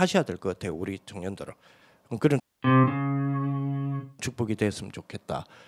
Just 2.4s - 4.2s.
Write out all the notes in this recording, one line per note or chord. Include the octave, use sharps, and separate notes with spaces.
C3
C#3